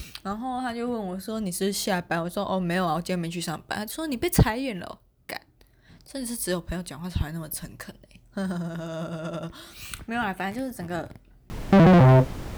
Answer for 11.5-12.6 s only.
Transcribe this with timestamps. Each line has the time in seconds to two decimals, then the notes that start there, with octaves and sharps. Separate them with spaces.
11.73 G3
11.79 E3
11.86 F#3
11.93 F3
12.00 C3